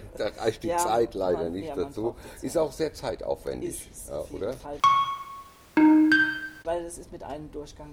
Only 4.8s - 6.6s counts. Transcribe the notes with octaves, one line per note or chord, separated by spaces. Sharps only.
C#6
D#4
G6